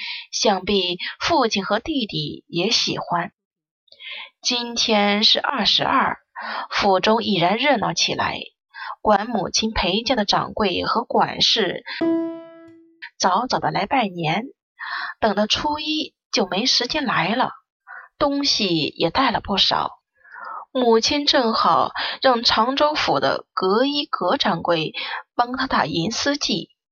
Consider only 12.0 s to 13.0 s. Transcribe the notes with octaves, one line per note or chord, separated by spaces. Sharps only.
E4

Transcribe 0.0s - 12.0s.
想必父亲和弟弟也喜欢。今天是二十二，府中已然热闹起来。管母亲陪嫁的掌柜和管事